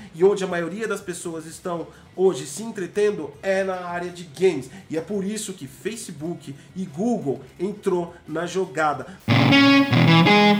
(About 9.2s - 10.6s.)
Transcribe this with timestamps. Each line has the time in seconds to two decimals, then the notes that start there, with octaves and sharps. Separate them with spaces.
9.29 A#2 C#3
9.52 C#4
9.92 B2 E3
10.07 E3
10.27 G#3 G#4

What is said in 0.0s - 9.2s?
E onde a maioria das pessoas estão hoje se entretendo é na área de games. E é por isso que Facebook e Google entrou na jogada.